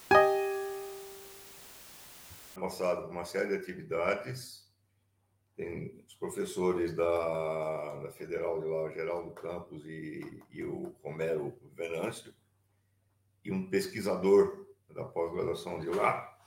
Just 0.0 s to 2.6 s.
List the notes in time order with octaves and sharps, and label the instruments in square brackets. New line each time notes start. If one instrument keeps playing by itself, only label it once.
[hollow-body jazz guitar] G4 [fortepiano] D#5 G#5